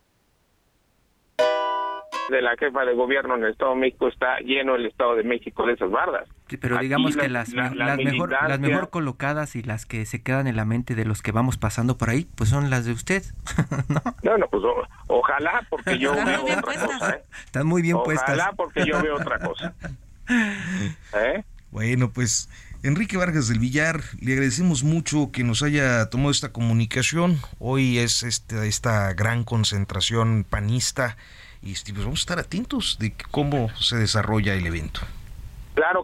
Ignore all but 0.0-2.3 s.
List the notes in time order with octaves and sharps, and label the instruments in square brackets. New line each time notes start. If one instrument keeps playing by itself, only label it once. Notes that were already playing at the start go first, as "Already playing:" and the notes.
[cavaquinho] E4 G4 B4 [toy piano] D#5
[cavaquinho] E4 C5 C#5